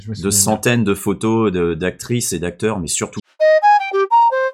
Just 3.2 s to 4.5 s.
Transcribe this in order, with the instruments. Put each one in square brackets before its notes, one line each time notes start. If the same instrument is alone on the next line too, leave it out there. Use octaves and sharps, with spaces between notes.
[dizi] D#5
G#5
G5
G4
A#5
C5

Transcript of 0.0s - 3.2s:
je me de centaines de photos d'actrices et d'acteurs, mais surtout